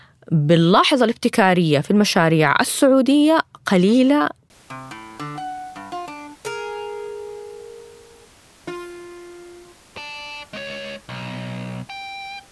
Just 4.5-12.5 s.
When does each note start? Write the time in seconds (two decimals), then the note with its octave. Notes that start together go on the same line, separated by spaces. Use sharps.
4.70 C3
4.91 A2
5.19 D3
5.38 F#5
5.76 G2
5.92 F4
6.08 D4
6.45 G#4 A#4
8.67 F4
9.97 D5 A5
10.53 G#3 C#5
11.09 B1
11.90 G5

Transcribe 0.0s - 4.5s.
بنلاحظ الابتكارية في المشاريع السعودية قليلة